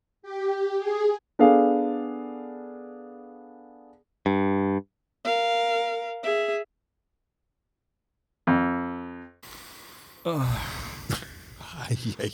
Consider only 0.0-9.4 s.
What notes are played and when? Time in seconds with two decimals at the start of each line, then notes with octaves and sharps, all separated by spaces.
0.22 G4
0.78 G#4
1.39 B3 D4 G#4 A4 F5
4.26 G2
5.25 A#4 F5
6.24 G#4 E5
8.47 F2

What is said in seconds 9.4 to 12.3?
Oh,